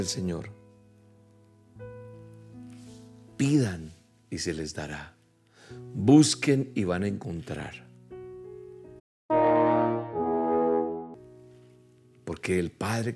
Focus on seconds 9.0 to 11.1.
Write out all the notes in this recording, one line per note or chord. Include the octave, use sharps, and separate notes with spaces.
A#2 D#4
E2 G#4